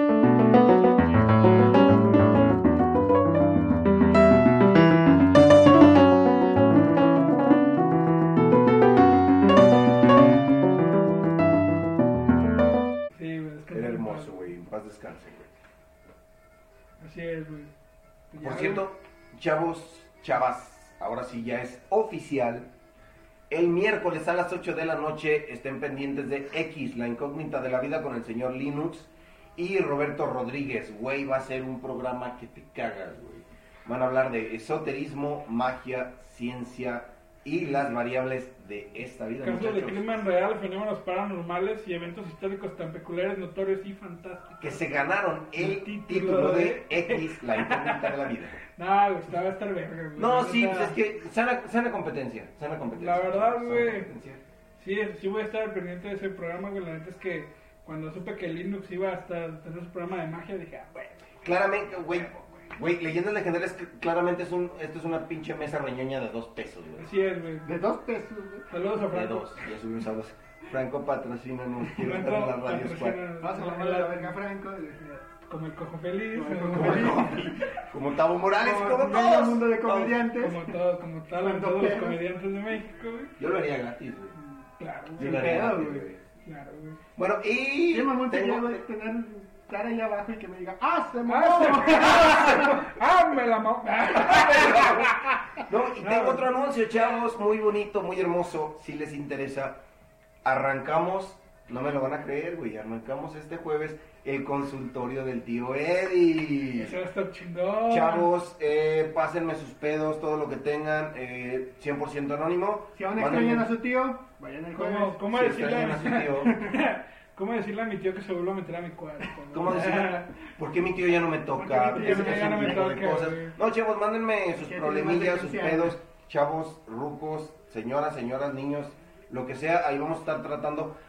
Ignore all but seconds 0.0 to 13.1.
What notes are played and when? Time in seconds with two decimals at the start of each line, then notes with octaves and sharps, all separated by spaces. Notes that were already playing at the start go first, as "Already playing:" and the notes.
Already playing: D4
0.09 A3
0.23 B2
0.39 A3
0.54 B3
0.69 F#3
0.84 B3
0.98 E2
1.14 A2
1.29 A2
1.44 F#3
1.59 B3
1.74 G3 C#4
1.89 A2
2.05 G3
2.14 D4
2.19 A2
2.34 E2 C#4
2.50 F#3
2.64 E2 D4
2.79 E2 F#4
2.94 G2 B4
3.09 G2 B4
3.15 C#5
3.25 E3
3.35 D5
3.40 G2
3.55 E2
3.70 E2
3.86 G3
4.01 E2
4.15 G3 E5
4.31 B2
4.46 B2
4.61 G3
4.75 E3
4.91 E3
5.06 F#2
5.20 F#2
5.35 D3 D5
5.50 G2 D5
5.66 D3 C#5
5.74 E4
5.81 G2 D4
5.95 F#3 C#4
6.12 F#3
6.26 B3
6.41 F#3
6.56 A2 C#4
6.71 E3
6.76 D4
6.87 E3
6.97 E3 C#4
7.16 C#3 E4
7.28 B3 D4
7.39 C#4
7.46 B3 D4
7.62 C#3
7.77 E3 F#4
7.92 E3
8.07 E3
8.21 E3
8.37 B2 A4
8.52 B2 B4
8.67 B2 A4
8.82 B3 G4
8.97 F#2 F#4
9.12 F#2
9.28 F#2
9.42 G3
9.49 C#5
9.57 B2 D5
9.72 B3
9.87 B2
10.03 B2
10.09 C#5
10.17 C#3 D5
10.33 C#3
10.48 C#3
10.63 F#3
10.79 E3
10.93 G3
11.07 E3
11.24 E3
11.39 G2 E5
11.53 G2
11.68 E3
11.83 E3
11.99 B2 D5
12.14 E2
12.29 E2
12.43 A3
12.58 B3 D5
12.74 B3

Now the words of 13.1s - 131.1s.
Sí, güey, descansa Era en hermoso, güey. En paz descanse, güey. Así es, güey. Por ya, cierto, chavos, chavas, ahora sí ya es oficial. El miércoles a las 8 de la noche estén pendientes de X, la incógnita de la vida con el señor Linux y Roberto Rodríguez. Güey, va a ser un programa que te cagas, güey. Van a hablar de esoterismo, magia, ciencia y las variables de esta vida, Casos de muchachos. crimen real, fenómenos paranormales y eventos históricos tan peculiares, notorios y fantásticos. Que se ganaron el El título título de de- X, la incógnita de la vida. No, a estar verga. No, sí, pues es que sana, sana competencia, sana competencia. La verdad, güey. Sí, sí voy a estar pendiente de ese programa, güey. La neta es que cuando supe que Linux iba a estar, tener su programa de magia, dije, ah, bueno. Claramente, güey, Güey, leyendas legendarias que claramente es un, esto es una pinche mesa reñoña de dos pesos, güey. Así es, güey. De dos pesos, güey. Saludos a De Franco. dos, ya subimos a dos. Franco patrocina, no quiero estar Franco, en la radio squad. a la mano de la verga, Franco. Como el cojo feliz. Como el o- Cojo Feliz. Como Tavo Morales, Como como todos. mundo de comediantes. Como todos, como tal, todos los comediantes de México, güey. Yo lo haría gratis, güey. Claro, Yo lo haría gratis, güey. Claro, güey. Bueno, y. Qué mamón tener estar ahí abajo y que me diga, ¡ah, se me ¡Ah, ¡Ah, me la No, y tengo otro anuncio, chavos, muy bonito, muy hermoso, si les interesa. Arrancamos, no me lo van a creer, güey, arrancamos este jueves el consultorio del tío Eddie. Eso va a estar chingón. Chavos, eh, pásenme sus pedos, todo lo que tengan, eh, 100% anónimo. Si aún extrañan a su tío, vayan el ¿Cómo, jueves. cómo Si decirle a su tío. ¿Cómo decirle a mi tío que se vuelva a meter a mi cuarto? ¿Cómo decirle? ¿Por qué mi tío ya no me toca? ¿Por qué mi tío ya no me toca, cosas. No, chavos, mándenme sus problemillas, sus pedos, chavos, rucos, señoras, señoras, niños, lo que sea, ahí vamos a estar tratando.